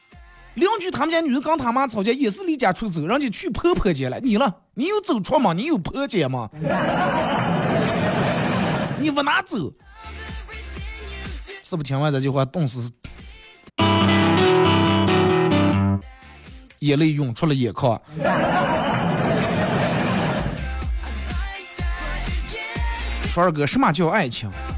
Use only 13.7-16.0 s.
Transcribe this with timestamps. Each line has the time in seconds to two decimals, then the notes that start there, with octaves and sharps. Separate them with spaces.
13.79 G2 E4
14.01 G2
14.08 E4
14.22 E3
14.37 F#4
14.44 E3
14.65 G2 E4
14.87 G2
15.08 E3 F#4
15.29 E3
15.51 G2 D4
15.72 G2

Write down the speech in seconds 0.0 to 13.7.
邻居他们家女的跟他妈吵架，也是离家出走，人家去婆婆家了。你了？你有走错吗？你有婆家吗？你往哪走？是不听完这句话，顿时。